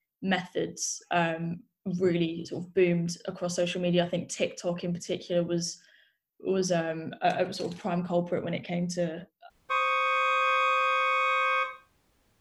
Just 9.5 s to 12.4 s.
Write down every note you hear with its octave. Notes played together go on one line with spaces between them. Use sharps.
C5 C#6 D#6